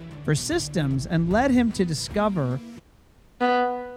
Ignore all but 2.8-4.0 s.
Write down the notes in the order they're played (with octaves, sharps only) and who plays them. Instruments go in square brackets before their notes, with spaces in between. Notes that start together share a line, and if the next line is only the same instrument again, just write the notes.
[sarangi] B3